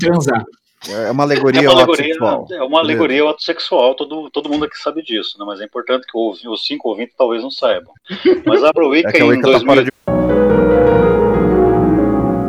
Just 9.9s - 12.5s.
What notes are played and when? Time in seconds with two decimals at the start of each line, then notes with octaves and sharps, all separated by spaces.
10.08 B1 C#5
10.29 G#3 B4
10.50 B1 A#4
10.71 A#2 B4
10.87 A#4
10.92 B1
11.02 G#4
11.13 G#3
11.19 A#4
11.34 B1 G#4
11.51 A#2 F#4
11.66 E4
11.76 B1
11.82 D#4
11.97 G#3 C#4
12.18 B1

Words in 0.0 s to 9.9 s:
transar. É uma alegoria, É uma alegoria, sexual. é uma alegoria ao ato sexual, todo, todo mundo aqui sabe disso, né? mas é importante que o ouvi- os cinco ouvintes talvez não saibam. Mas a Wicca É que a em Wicca tá 2002, fora de